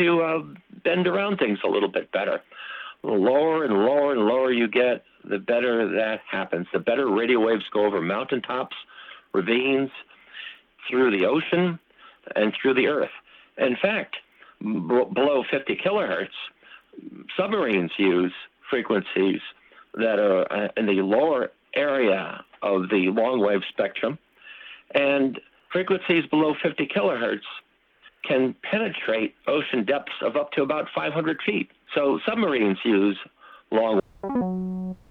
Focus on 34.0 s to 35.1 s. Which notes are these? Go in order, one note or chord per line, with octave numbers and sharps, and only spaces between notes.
G3
C#4
B3
F#3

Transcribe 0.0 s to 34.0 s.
to uh, bend around things a little bit better. Lower and lower and lower you get, the better that happens. The better radio waves go over mountaintops, ravines, through the ocean, and through the earth. In fact, b- below 50 kilohertz, submarines use frequencies that are uh, in the lower area of the long wave spectrum, and frequencies below 50 kilohertz can penetrate ocean depths of up to about 500 feet. So submarines use long